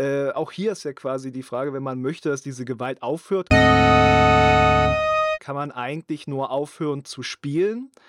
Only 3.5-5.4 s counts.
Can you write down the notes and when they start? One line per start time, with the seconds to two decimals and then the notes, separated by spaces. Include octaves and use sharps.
3.51 D2 G#2 C4 A4 D#5 F#5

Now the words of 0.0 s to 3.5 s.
Äh, auch hier ist ja quasi die Frage, wenn man möchte, dass diese Gewalt aufhört,